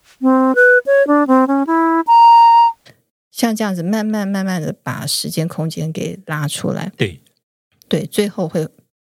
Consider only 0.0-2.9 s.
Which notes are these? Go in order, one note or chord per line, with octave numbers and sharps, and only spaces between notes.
C4
B4
C#5
D4
C4
C#4
E4
A#5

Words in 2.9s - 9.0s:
像这样子，慢慢慢慢的把时间空间给拉出来。对，对，最后会。